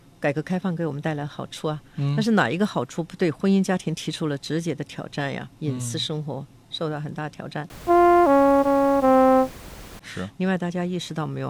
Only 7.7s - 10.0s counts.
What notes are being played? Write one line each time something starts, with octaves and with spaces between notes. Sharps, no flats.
F4
C#4
C#4
C4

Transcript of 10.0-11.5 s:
是另外，大家意识到没有？